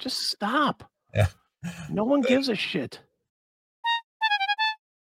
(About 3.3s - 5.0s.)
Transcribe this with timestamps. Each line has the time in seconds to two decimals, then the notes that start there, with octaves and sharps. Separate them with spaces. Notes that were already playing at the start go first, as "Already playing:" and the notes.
3.84 A#5
4.21 A5
4.30 G#5
4.39 G5
4.47 G#5
4.58 A5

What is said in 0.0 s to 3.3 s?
just stop. Yeah. No one gives a shit.